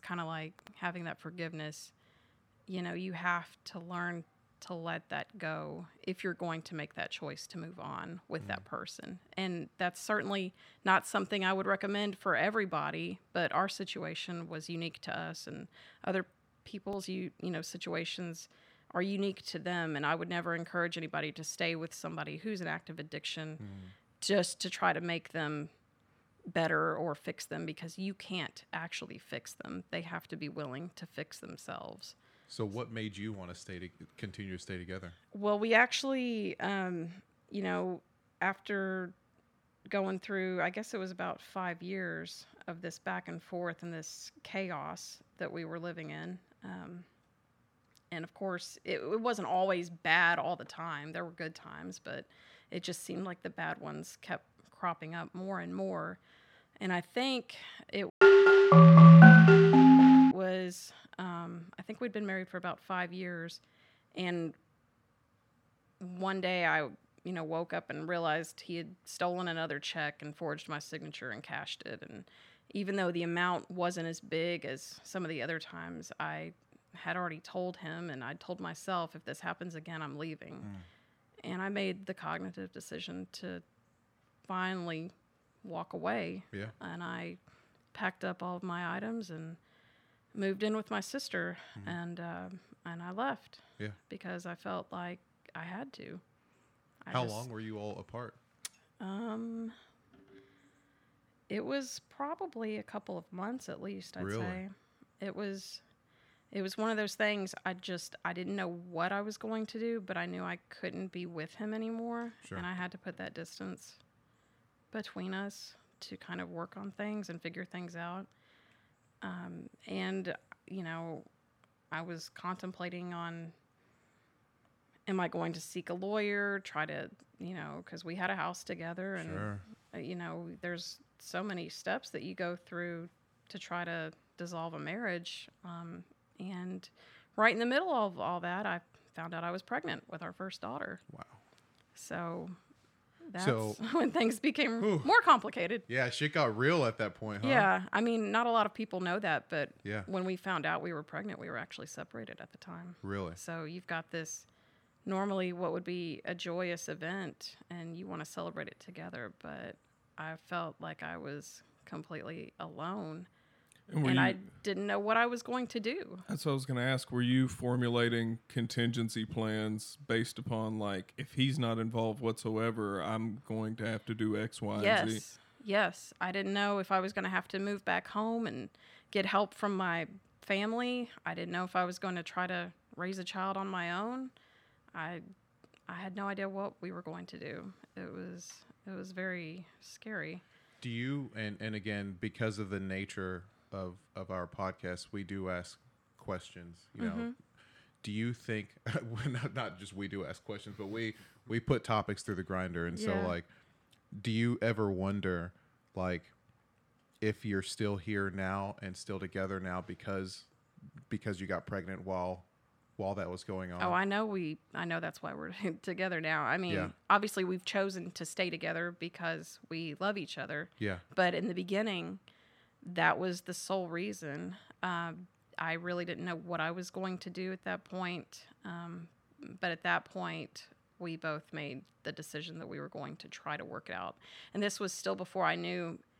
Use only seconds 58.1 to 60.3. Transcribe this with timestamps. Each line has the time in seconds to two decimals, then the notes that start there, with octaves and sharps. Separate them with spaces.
58.21 G4
58.46 G4
58.72 E3
58.97 E3
59.22 A3
59.48 G4
59.73 C4
59.99 C4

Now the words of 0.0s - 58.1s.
kind of like having that forgiveness. You know, you have to learn to let that go if you're going to make that choice to move on with that mm. person. And that's certainly not something I would recommend for everybody, but our situation was unique to us and other people's you you know situations are unique to them and I would never encourage anybody to stay with somebody who's in active addiction mm. just to try to make them better or fix them because you can't actually fix them. They have to be willing to fix themselves. So, what made you want to stay to continue to stay together? Well, we actually, um, you know, after going through, I guess it was about five years of this back and forth and this chaos that we were living in. Um, and of course, it, it wasn't always bad all the time. There were good times, but it just seemed like the bad ones kept cropping up more and more. And I think it